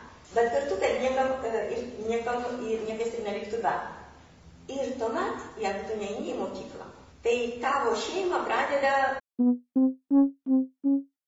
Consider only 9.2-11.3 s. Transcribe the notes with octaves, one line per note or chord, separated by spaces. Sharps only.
B3
C4
C#4
C4
C#4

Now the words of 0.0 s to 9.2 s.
Bet kartu, kad niekam, e, ir, niekam ir niekas ir neliktų be. Ir tuomet, jeigu tu neini į mokyklą, tai tavo šeima pradeda